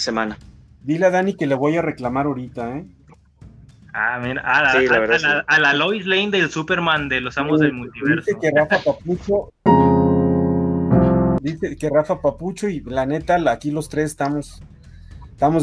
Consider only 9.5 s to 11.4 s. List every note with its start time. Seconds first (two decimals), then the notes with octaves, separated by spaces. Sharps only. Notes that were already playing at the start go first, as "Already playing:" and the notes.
9.66 F2 C#3 G#3 C4 A#5
10.91 C2 C3 F3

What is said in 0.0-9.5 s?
semana. Dile a Dani que le voy a reclamar ahorita, ¿eh? Ah, mira, a la, Lois Lane del Superman de los Amos del Multiverso. Dice que Rafa Papucho,